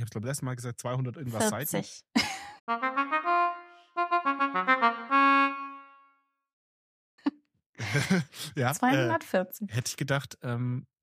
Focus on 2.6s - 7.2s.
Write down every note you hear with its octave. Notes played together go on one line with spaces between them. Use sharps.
A#3
C4
C#4
D#4
F4
F4
F4
C#4
C#4
F#3
C4
A#3
C#4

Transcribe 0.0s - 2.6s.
es glaube ich letztes Mal gesagt, 200 irgendwas 40.